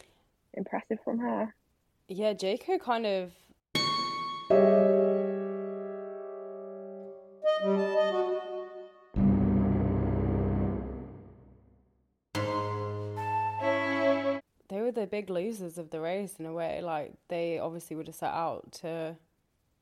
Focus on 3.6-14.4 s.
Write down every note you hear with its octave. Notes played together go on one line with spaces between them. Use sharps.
C#6
G3 G4 G#4 C#5 D#5 E5
D#5
G3
A5
D#5
F#4
C2 G2 B2
G#2 C6
A5
C#4 E4 C#5